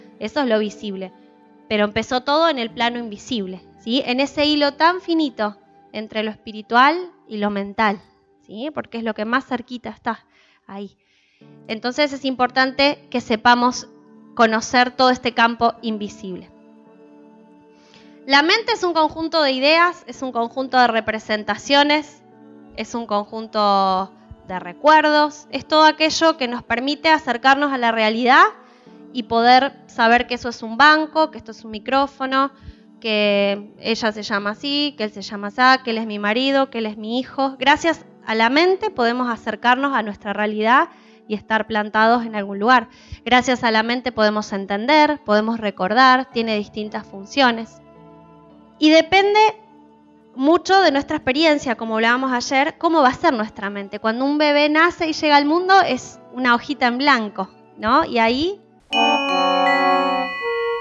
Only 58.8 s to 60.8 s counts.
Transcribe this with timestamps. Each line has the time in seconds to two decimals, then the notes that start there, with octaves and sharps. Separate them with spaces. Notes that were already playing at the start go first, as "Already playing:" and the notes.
58.93 A#3 C#4 D4 G4 D#7 F#7
59.29 F#3 C4 F#4 C#6
59.66 B6
60.43 A#4